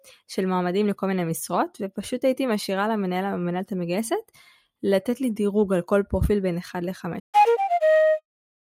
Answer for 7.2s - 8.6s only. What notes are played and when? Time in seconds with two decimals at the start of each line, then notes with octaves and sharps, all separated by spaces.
7.35 G#5
7.46 A#4
7.58 G5
7.70 F5
7.81 D#5